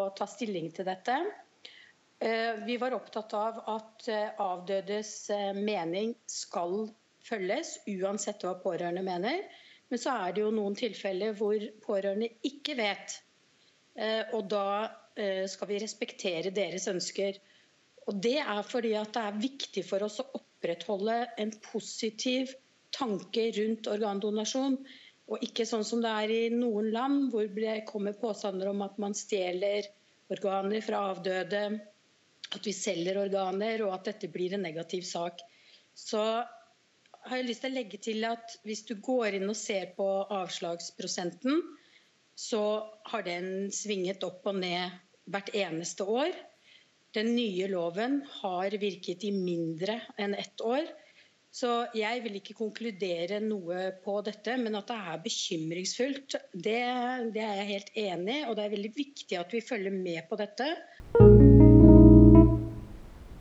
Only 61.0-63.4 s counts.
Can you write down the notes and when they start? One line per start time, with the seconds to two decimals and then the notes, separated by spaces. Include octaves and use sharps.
61.15 A#4
61.20 A#1 A#2 G#3 G#4
61.40 C#4
61.60 D#4
61.80 A#1 A#2 G#3 E4
61.89 D#4
61.97 E4
62.35 E4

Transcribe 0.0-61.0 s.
ta stilling til dette. Vi var opptatt av at avdødes mening skal følges, uansett hva pårørende mener. Men så er det jo noen tilfeller hvor pårørende ikke vet. Eh, og da eh, skal vi respektere deres ønsker. Og det er fordi at det er viktig for oss å opprettholde en positiv tanke rundt organdonasjon. Og ikke sånn som det er i noen land, hvor det kommer påstander om at man stjeler organer fra avdøde, at vi selger organer, og at dette blir en negativ sak. Så har jeg lyst til å legge til at hvis du går inn og ser på avslagsprosenten, så har den svinget opp og ned hvert eneste år. Den nye loven har virket i mindre enn ett år. Så jeg vil ikke konkludere noe på dette, men at det er bekymringsfullt, det, det er jeg helt enig i. Og det er veldig viktig at vi følger med på dette.